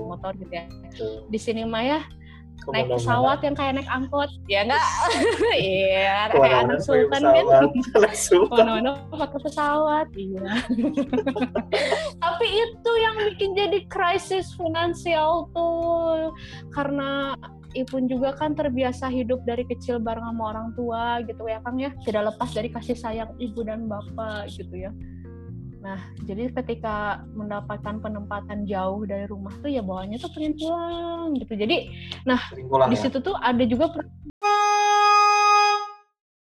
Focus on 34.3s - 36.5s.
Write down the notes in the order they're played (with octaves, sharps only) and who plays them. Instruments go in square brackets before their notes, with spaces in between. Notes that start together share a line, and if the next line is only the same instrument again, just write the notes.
[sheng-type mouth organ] G#4 D#6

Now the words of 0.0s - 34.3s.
motor gitu ya. Di sini mah ya naik pesawat yang kayak naik angkot ya enggak? Iya kayak Ke mana-mana anak sultan kan. Mana-mana pakai pesawat iya. Tapi itu yang bikin jadi krisis finansial tuh karena Ipun juga kan terbiasa hidup dari kecil bareng sama orang tua gitu ya Kang ya tidak lepas dari kasih sayang ibu dan bapak gitu ya nah jadi ketika mendapatkan penempatan jauh dari rumah tuh ya bawahnya tuh pengen pulang gitu jadi pulang di ya. situ tuh ada juga per-